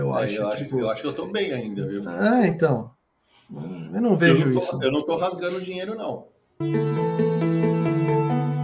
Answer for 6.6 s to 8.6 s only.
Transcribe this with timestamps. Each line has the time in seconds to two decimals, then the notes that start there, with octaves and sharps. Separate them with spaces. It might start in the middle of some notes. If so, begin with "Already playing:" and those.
Already playing: D3 E4
6.74 A3
6.96 E3 A4
7.19 A3
7.41 E4
7.63 A3
7.85 D3 E4
8.08 A4
8.30 B3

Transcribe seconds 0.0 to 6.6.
Eu, é, acho, eu, acho, tipo... eu acho que eu tô bem ainda, viu? É, então. Eu não vejo eu não tô, isso. Eu não tô rasgando dinheiro, não.